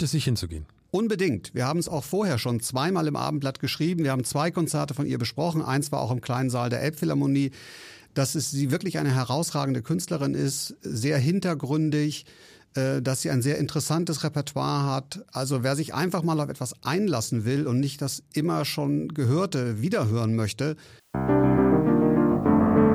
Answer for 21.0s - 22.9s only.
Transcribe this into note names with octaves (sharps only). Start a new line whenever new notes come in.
C2
C3 G3 D4 G4
C2
C3 G3 D4 G4
D#3
A#3 D4 F4
D#3
A#3 D4 F4
G1
F2 D3 A3
G1
D3 A3